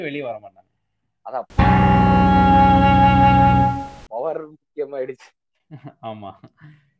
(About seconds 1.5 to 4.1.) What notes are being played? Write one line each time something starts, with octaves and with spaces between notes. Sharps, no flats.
E1 B1 G2 C#4